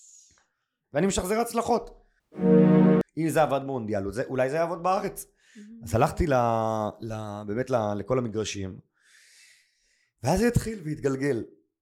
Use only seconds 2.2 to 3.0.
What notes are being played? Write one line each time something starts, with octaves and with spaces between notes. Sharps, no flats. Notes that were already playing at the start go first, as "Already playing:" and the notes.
D#2 D#3 F#3